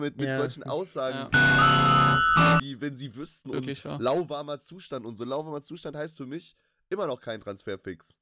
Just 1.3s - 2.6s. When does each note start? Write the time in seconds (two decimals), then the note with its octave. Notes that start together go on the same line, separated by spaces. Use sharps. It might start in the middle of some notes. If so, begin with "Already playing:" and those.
1.34 C#3 B3 F#6
1.59 D#6 E6
2.37 E3 C#4 D4 D6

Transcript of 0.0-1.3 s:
Mit, mit Ja. solchen Aussagen Ja.